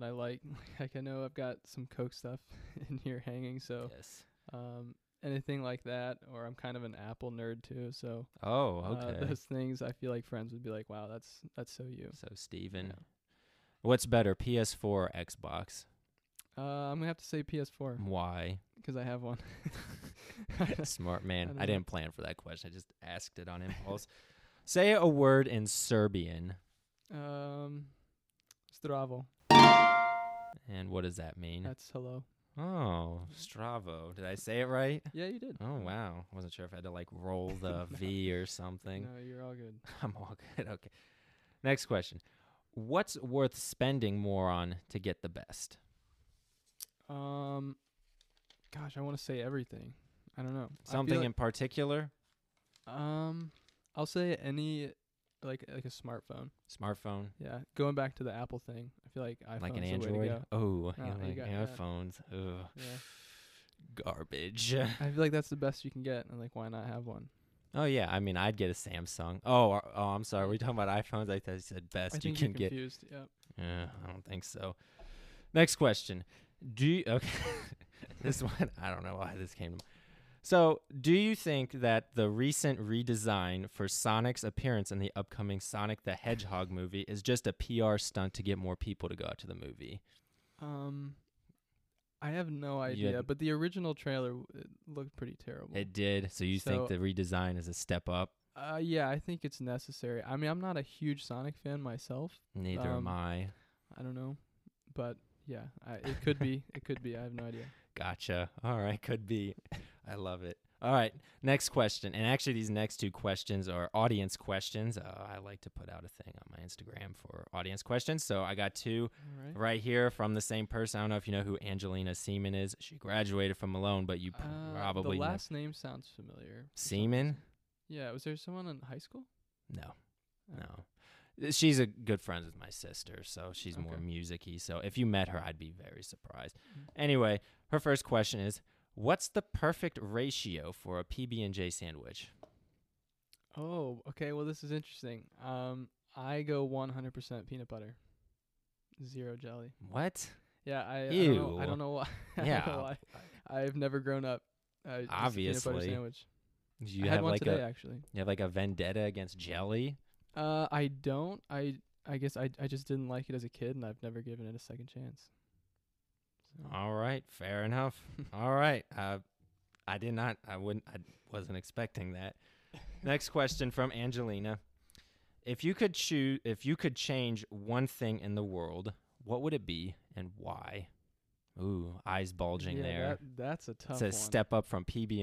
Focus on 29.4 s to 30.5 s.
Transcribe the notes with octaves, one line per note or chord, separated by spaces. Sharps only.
F5 A#5 C6 D6